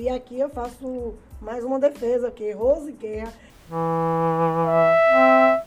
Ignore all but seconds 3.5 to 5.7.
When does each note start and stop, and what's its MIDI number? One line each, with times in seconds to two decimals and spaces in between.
3.68 4.92 52
4.66 5.59 76
5.08 5.51 60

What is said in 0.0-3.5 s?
E aqui eu faço mais uma defesa, que Rose Guerra,